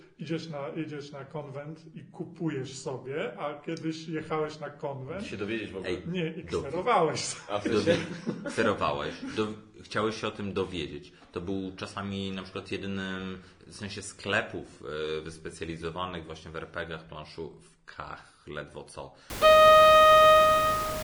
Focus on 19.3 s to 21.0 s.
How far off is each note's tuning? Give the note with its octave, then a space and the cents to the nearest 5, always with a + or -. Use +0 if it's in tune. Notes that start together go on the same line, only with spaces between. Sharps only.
D#5 +5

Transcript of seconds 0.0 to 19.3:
idziesz na, idziesz na konwent i kupujesz sobie, a kiedyś jechałeś na konwent, się dowiedzieć w ogóle. Ej, nie, i do- kserowałeś. Dowi- sensie? Kserowałeś, do, chciałeś się o tym dowiedzieć. To był czasami na przykład jedynym, w sensie sklepów e, wyspecjalizowanych właśnie w RPGach, planszówkach, ledwo co,